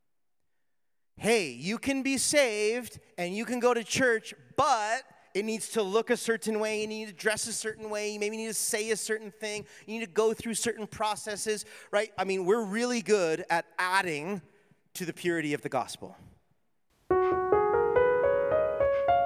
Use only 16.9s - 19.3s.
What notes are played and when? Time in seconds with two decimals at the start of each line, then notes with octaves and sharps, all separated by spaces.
17.11 F#4
17.32 F#4
17.52 G#4
17.73 A#4
17.96 B4
18.23 C#5
18.51 D#5
18.80 C#5
19.08 F5